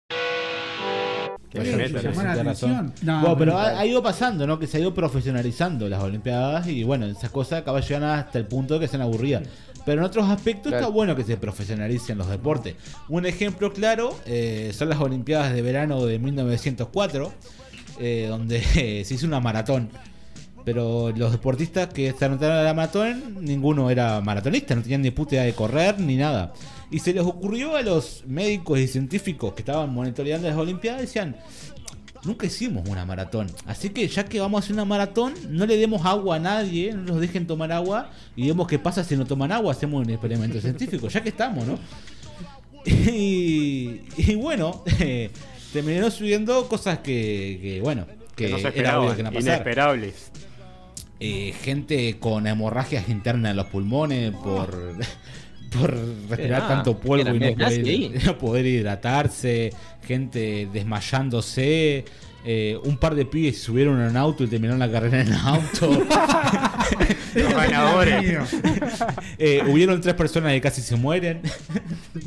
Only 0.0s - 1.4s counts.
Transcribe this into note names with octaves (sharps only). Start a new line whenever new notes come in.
E3 C#4 B4 F5
G3 A4 B4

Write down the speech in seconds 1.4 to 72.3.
Sí, la razón. No, Bueno, pero pero- ha, ha ido pasando, ¿no? Que se ha ido profesionalizando las Olimpiadas y bueno, esas cosas acaban llegando hasta el punto de que sean aburridas. Pero en otros aspectos Claro. está bueno que se profesionalicen los deportes. Un ejemplo claro eh, son las Olimpiadas de verano de 1904, eh, donde eh, se hizo una maratón. Pero los deportistas que se anotaron a la maratón, ninguno era maratonista, no tenían ni puta idea de correr ni nada. Y se les ocurrió a los médicos y científicos que estaban monitoreando las Olimpiadas, decían, nunca hicimos una maratón. Así que ya que vamos a hacer una maratón, no le demos agua a nadie, no los dejen tomar agua y vemos qué pasa si no toman agua, hacemos un experimento científico, ya que estamos, ¿no? Y, y bueno, eh, terminó subiendo cosas que, que, bueno, que, Que no se esperaban, que no pasara. inesperables. Eh, gente con hemorragias internas en los pulmones por, por respirar Ah, tanto polvo y no poder, ahí. no poder hidratarse, gente desmayándose. eh, un par de pibes subieron en un auto y terminaron la carrera en el auto. Los ganadores. Eh, hubieron tres personas que casi se mueren.